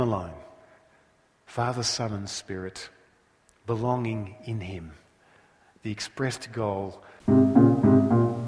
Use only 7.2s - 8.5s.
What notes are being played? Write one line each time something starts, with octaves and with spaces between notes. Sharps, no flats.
G#2 C3
A#2 C#3
G#2 C3
A#2